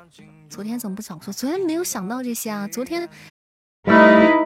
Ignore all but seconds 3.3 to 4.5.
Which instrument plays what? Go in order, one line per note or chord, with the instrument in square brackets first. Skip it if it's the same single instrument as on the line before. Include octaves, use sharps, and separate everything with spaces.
[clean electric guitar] G3 A3 [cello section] D#4 E4 B4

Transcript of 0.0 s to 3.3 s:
昨天怎么不想说？昨天没有想到这些啊。昨天